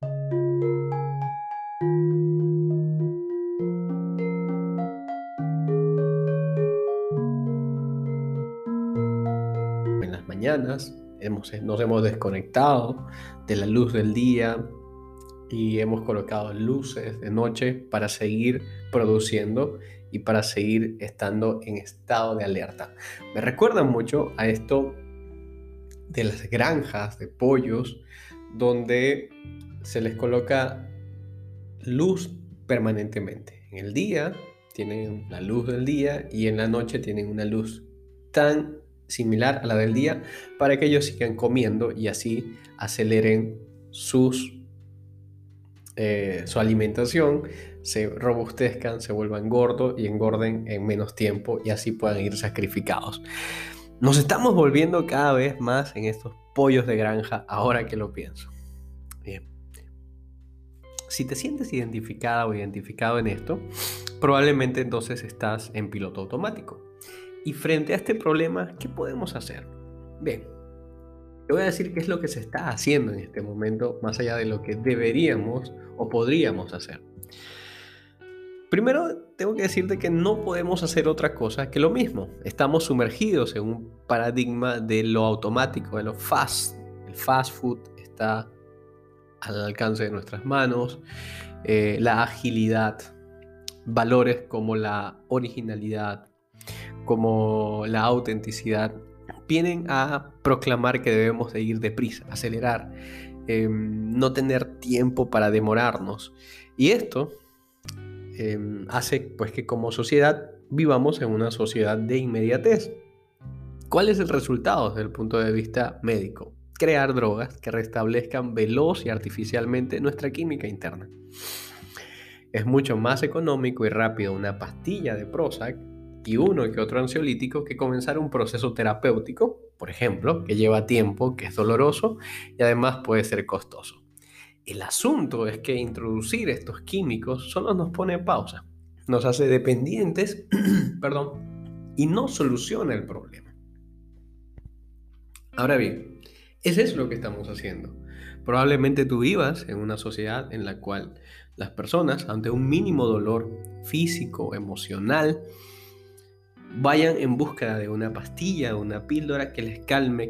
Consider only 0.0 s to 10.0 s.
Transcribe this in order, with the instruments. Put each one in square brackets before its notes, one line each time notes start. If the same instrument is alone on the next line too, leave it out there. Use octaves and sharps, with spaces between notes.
[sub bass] C#3 [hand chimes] D#5
[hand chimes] F4
A#4
G#5
G#5
G#5
[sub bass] D#3 [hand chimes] F4
[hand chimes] F4
F4
D#5
F4
F4
[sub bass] F3 [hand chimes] A#4
[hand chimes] C#4
A#4
C#4
F5
F5
[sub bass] D#3 [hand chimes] C#4
[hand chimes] G#4
C#5
C#5
G#4
F5
[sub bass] D#3
[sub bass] C#3 [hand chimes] A#3
[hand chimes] A#4
A#3
A#4
A#4
A#3
[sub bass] A#2 [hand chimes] A#4
[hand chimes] F5
A#4
F4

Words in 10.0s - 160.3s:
en las mañanas. Hemos, nos hemos desconectado de la luz del día y hemos colocado luces de noche para seguir produciendo y para seguir estando en estado de alerta. Me recuerda mucho a esto de las granjas de pollos donde se les coloca luz permanentemente. En el día tienen la luz del día y en la noche tienen una luz tan similar a la del día para que ellos sigan comiendo y así aceleren sus eh, su alimentación, se robustezcan, se vuelvan gordos y engorden en menos tiempo y así puedan ir sacrificados. Nos estamos volviendo cada vez más en estos pollos de granja ahora que lo pienso. Bien. Si te sientes identificada o identificado en esto, probablemente entonces estás en piloto automático. Y frente a este problema, ¿qué podemos hacer? Bien, te voy a decir qué es lo que se está haciendo en este momento, más allá de lo que deberíamos o podríamos hacer. Primero, tengo que decirte que no podemos hacer otra cosa que lo mismo. Estamos sumergidos en un paradigma de lo automático, de lo fast. El fast food está al alcance de nuestras manos, eh, la agilidad, valores como la originalidad, como la autenticidad, vienen a proclamar que debemos de ir deprisa, acelerar, em, no tener tiempo para demorarnos. Y esto em, hace pues que como sociedad vivamos en una sociedad de inmediatez. ¿Cuál es el resultado desde el punto de vista médico? crear drogas que restablezcan veloz y artificialmente nuestra química interna. Es mucho más económico y rápido una pastilla de Prozac y uno que otro ansiolítico que comenzar un proceso terapéutico, por ejemplo, que lleva tiempo, que es doloroso y además puede ser costoso. El asunto es que introducir estos químicos solo nos pone pausa, nos hace dependientes, perdón, y no soluciona el problema. Ahora bien, es eso lo que estamos haciendo. Probablemente tú vivas en una sociedad en la cual las personas, ante un mínimo dolor físico, emocional, vayan en búsqueda de una pastilla, de una píldora que les calme,